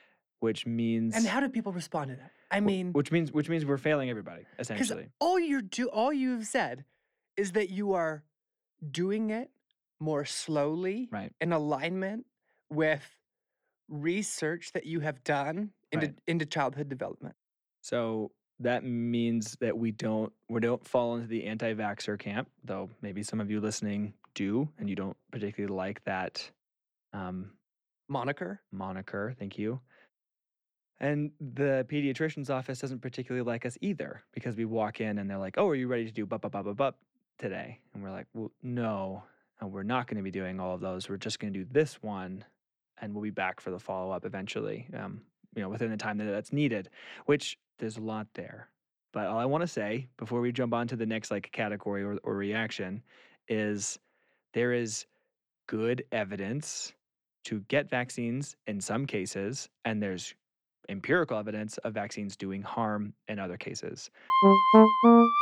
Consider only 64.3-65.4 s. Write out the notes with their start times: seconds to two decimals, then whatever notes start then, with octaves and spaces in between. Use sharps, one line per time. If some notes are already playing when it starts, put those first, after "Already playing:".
Already playing: C6
64.43 G3
64.74 A3
65.04 A#3 D6